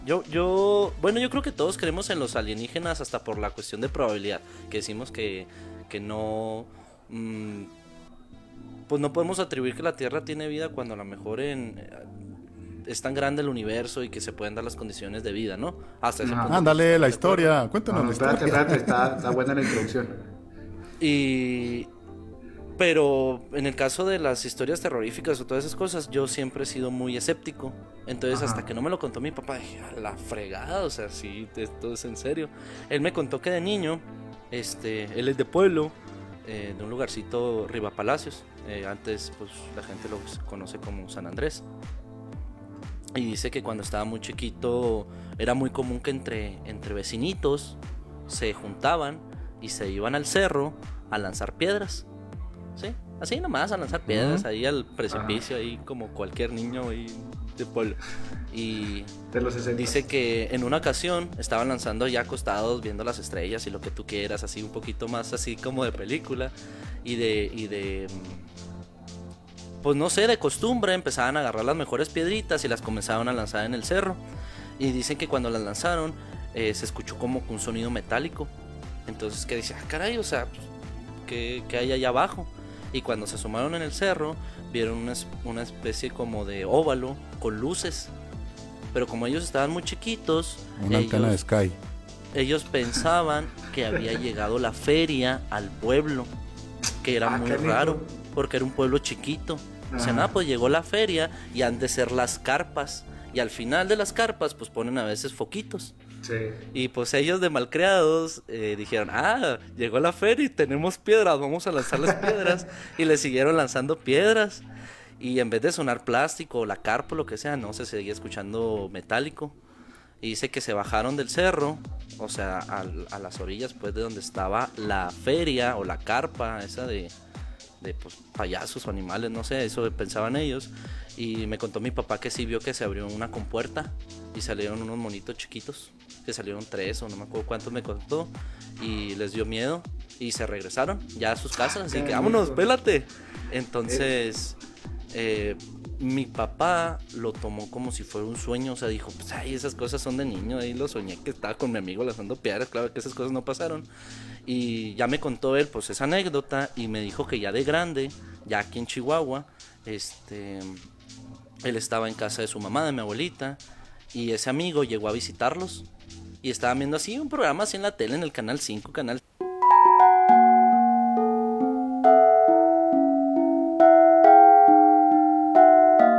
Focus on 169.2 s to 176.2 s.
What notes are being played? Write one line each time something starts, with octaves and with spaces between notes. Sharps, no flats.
F#4
B5
G#5 A#5
F#4
F#5 G#5
A#3 F#5 G#5
A#3
A4
C4
A4 E5 F#5
E4
C#4
E4
E4 E5 F#5
G#4 F5 G5
D#4
D#4
F#4 E5 F#5
A#3 D#5 F5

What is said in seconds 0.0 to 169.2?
Yo, yo, bueno, yo creo que todos creemos en los alienígenas hasta por la cuestión de probabilidad. Que decimos que, que no. mm, pues no podemos atribuir que la Tierra tiene vida cuando a lo mejor en. Es tan grande el universo y que se pueden dar las condiciones de vida, ¿no? Hasta ese punto. Ándale, la ¿estamos de acuerdo? historia. No, Cuéntanos no, la espérate, historia. espérate, está, está buena la introducción. Y. Pero en el caso de las historias terroríficas o todas esas cosas, yo siempre he sido muy escéptico. Entonces, Ajá. hasta que no me lo contó mi papá, dije, a la fregada, o sea, sí, esto es en serio. Él me contó que de niño, este, él es de pueblo, eh, de un lugarcito Riva Palacios. Eh, antes, pues la gente lo conoce como San Andrés. Y dice que cuando estaba muy chiquito era muy común que entre, entre vecinitos se juntaban y se iban al cerro a lanzar piedras. ¿Sí? Así nomás, a lanzar piedras ahí al precipicio, ahí como cualquier niño ahí de pueblo. Y De los 60. dice que en una ocasión estaban lanzando ya acostados, viendo las estrellas y lo que tú quieras, así un poquito más así como de película. Y de. Y de pues no sé, de costumbre empezaban a agarrar las mejores piedritas y las comenzaban a lanzar en el cerro. Y dicen que cuando las lanzaron eh, se escuchó como un sonido metálico. Entonces que dice, ah, caray, o sea, pues, ¿qué, qué hay allá abajo? Y cuando se asomaron en el cerro, vieron una, una especie como de óvalo con luces. Pero como ellos estaban muy chiquitos, Una antena de ellos, Sky. ellos pensaban que había llegado la feria al pueblo, que era Ah, muy raro, porque era un pueblo chiquito. O sea, nada, pues llegó la feria y han de ser las carpas. Y al final de las carpas, pues ponen a veces foquitos. Sí. Y pues ellos de malcriados eh, dijeron, ah, llegó la feria y tenemos piedras, vamos a lanzarles piedras. y le siguieron lanzando piedras. Y en vez de sonar plástico o la carpa o lo que sea, no, se seguía escuchando metálico. Y dice que se bajaron del cerro, o sea, al- a, las orillas pues de donde estaba la feria o la carpa, esa de, de pues, payasos o animales, no sé, eso pensaban ellos. Y me contó mi papá que sí vio que se abrió una compuerta y salieron unos monitos chiquitos. que salieron tres o no me acuerdo cuántos me contó, y les dio miedo y se regresaron ya a sus casas, así que vámonos, pélate. Entonces, eh, mi papá lo tomó como si fuera un sueño, o sea, dijo, pues ay, esas cosas son de niño, ahí lo soñé que estaba con mi amigo lanzando piedras, claro que esas cosas no pasaron. Y ya me contó él, pues esa anécdota, y me dijo que ya de grande, ya aquí en Chihuahua, este, él estaba en casa de su mamá, de mi abuelita, y ese amigo llegó a visitarlos y estaban viendo así un programa así en la tele, en el canal 5, canal